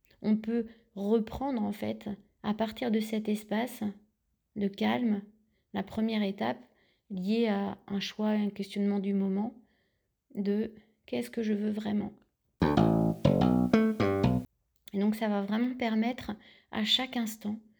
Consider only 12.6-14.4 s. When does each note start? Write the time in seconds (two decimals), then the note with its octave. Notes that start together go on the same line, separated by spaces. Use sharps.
12.62 D2
12.77 A1
13.25 F#1
13.41 B1
13.73 A3
14.00 G2
14.23 B1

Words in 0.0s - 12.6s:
on peut reprendre en fait, à partir de cet espace de calme, la première étape liée à un choix, un questionnement du moment, de qu'est-ce que je veux vraiment